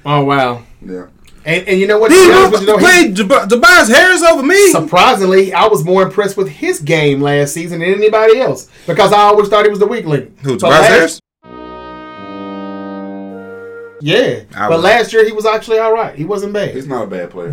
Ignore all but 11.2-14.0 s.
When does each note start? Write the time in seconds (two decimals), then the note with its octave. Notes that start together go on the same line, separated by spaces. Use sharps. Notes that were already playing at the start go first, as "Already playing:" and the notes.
11.44 B1 D#4
12.17 G2
13.30 A#4